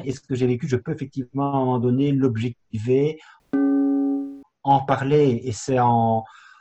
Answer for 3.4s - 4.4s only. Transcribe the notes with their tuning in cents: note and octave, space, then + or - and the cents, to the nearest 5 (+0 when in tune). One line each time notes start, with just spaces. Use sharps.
C#4 +0 G#4 +0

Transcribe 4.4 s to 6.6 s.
en parler. Et c'est en